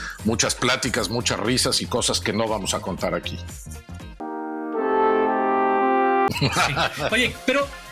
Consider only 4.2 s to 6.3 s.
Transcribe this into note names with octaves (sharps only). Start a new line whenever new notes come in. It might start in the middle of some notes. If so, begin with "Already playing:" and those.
Already playing: A#3 D#4 G4
A3 C4 D#4 F#4 G4 A4
G4
C4 F4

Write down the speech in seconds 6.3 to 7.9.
Oye, pero